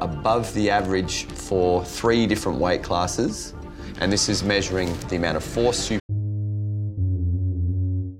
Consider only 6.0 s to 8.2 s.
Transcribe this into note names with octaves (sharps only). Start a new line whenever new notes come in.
G#2
F#2
F2
F#2
F2
F#2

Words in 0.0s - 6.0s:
above the average for three different weight classes, and this is measuring the amount of force you